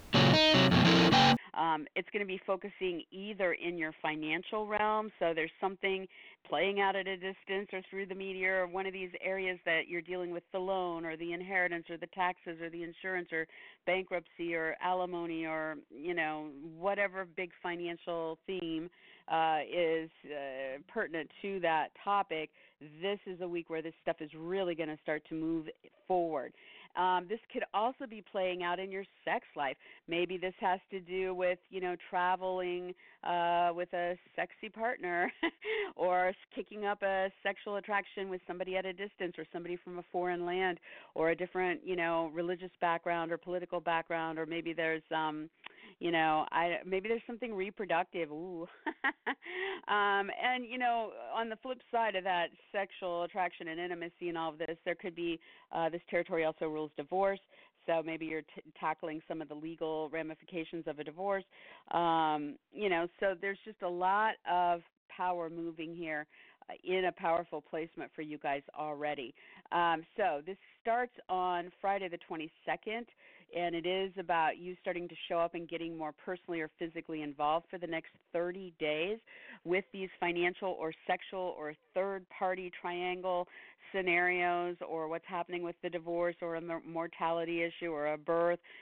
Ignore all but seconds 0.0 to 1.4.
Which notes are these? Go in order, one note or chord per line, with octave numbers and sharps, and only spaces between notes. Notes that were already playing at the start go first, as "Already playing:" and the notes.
A#2 C#3 F#3
D#4
C3 F#3
F2 B2
F3 C4 E4 A4 A#4
C#3 A#3 B4 G5 G#5